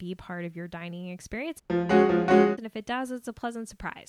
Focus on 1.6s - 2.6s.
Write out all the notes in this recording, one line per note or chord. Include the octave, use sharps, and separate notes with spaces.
F3
G#3 C#4 F#4
F3
G#3 C#4 F#4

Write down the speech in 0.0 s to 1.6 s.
be part of your dining experience.